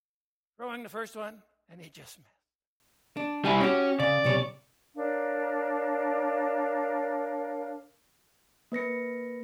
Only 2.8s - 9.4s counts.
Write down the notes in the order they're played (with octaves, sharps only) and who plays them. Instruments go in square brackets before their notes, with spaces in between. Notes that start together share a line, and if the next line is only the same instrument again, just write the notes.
[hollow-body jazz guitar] D4
[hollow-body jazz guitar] C2 G#5 [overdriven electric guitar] G3 E4
[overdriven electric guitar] C#4 [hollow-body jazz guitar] F#4 G4
[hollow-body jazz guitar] C#3 [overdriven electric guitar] D5
[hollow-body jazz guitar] B1 C3 C#5
[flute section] D4 A#4 C#5 F5
[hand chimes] A#3 B4 A#6 C#7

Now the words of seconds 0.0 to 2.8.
throwing the first one and he just missed.